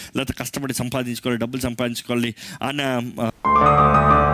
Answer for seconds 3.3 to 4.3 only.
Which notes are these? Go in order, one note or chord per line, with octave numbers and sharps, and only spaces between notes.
D2 C6
D6
D3 D#6
D2 D6
D2 D#6
D3 D6